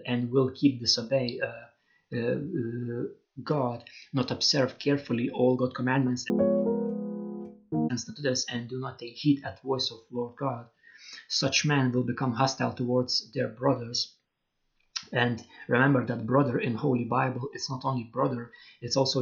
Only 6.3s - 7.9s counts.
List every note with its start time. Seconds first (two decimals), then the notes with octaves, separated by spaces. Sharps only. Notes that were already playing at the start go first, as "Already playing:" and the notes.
Already playing: F3 G#3 B3
6.39 C#5
6.66 A#4
7.72 D#3 A#3